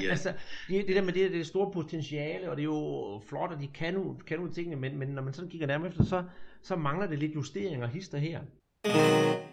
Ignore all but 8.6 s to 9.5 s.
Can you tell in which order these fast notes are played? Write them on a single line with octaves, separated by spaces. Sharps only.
G#3 B2 D#3 C4 F#3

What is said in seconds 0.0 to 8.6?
Ja. altså, det, det der med det, det store potentiale, og det er jo flot, og de kan nu, kan nu tingene, men, men når man sådan kigger nærmere efter, så, så mangler det lidt justeringer hister her.